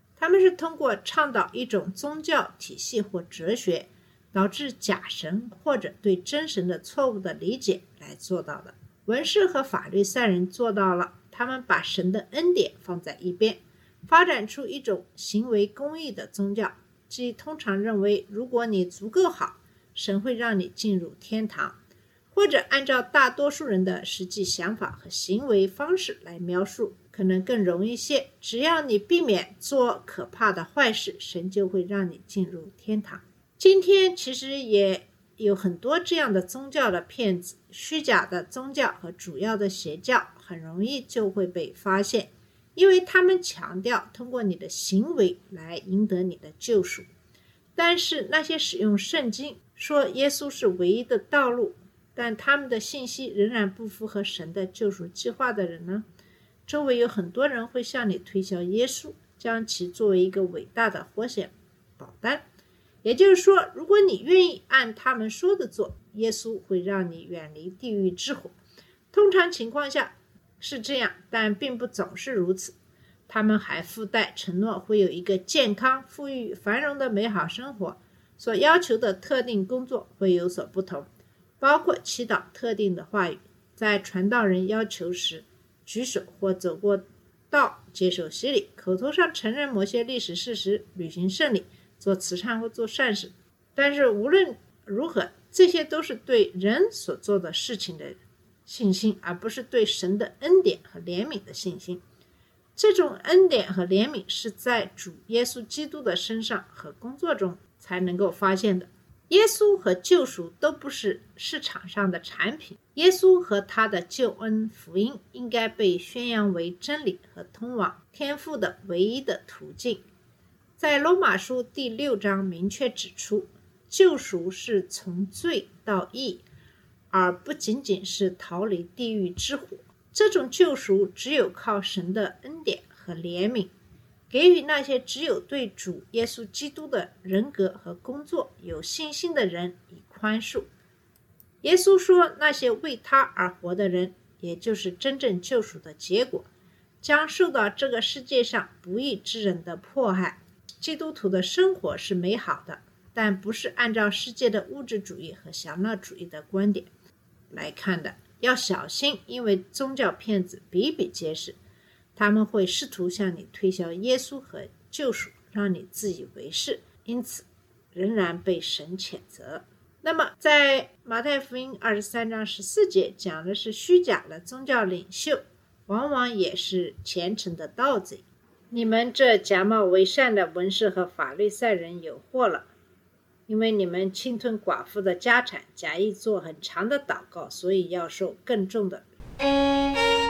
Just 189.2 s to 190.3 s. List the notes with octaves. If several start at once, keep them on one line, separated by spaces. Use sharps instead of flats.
C#4
A#4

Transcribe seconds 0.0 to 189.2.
他们是通过倡导一种宗教体系或哲学，导致假神或者对真神的错误的理解来做到的。文士和法律赛人做到了。他们把神的恩典放在一边，发展出一种行为公义的宗教，即通常认为，如果你足够好，神会让你进入天堂；或者按照大多数人的实际想法和行为方式来描述，可能更容易些。只要你避免做可怕的坏事，神就会让你进入天堂。今天其实也。有很多这样的宗教的骗子，虚假的宗教和主要的邪教很容易就会被发现，因为他们强调通过你的行为来赢得你的救赎。但是那些使用圣经说耶稣是唯一的道路，但他们的信息仍然不符合神的救赎计划的人呢？周围有很多人会向你推销耶稣，将其作为一个伟大的活险保单。也就是说，如果你愿意按他们说的做，耶稣会让你远离地狱之火。通常情况下是这样，但并不总是如此。他们还附带承诺会有一个健康、富裕、繁荣的美好生活，所要求的特定工作会有所不同，包括祈祷特定的话语，在传道人要求时举手或走过道接受洗礼，口头上承认某些历史事实，履行圣礼。做慈善或做善事，但是无论如何，这些都是对人所做的事情的信心，而不是对神的恩典和怜悯的信心。这种恩典和怜悯是在主耶稣基督的身上和工作中才能够发现的。耶稣和救赎都不是市场上的产品，耶稣和他的救恩福音应该被宣扬为真理和通往天父的唯一的途径。在罗马书第六章明确指出，救赎是从罪到义，而不仅仅是逃离地狱之火。这种救赎只有靠神的恩典和怜悯，给予那些只有对主耶稣基督的人格和工作有信心的人以宽恕。耶稣说：“那些为他而活的人，也就是真正救赎的结果，将受到这个世界上不义之人的迫害。基督徒的生活是美好的，但不是按照世界的物质主义和享乐主义的观点来看的。要小心，因为宗教骗子比比皆是，他们会试图向你推销耶稣和救赎，让你自以为是，因此仍然被神谴责。”那么，在马太福音二十三章十四节讲的是虚假的宗教领袖，往往也是虔诚的盗贼。你们这假冒为善的文士和法律赛人有祸了，因为你们侵吞寡妇的家产，假意做很长的祷告，所以要受更重的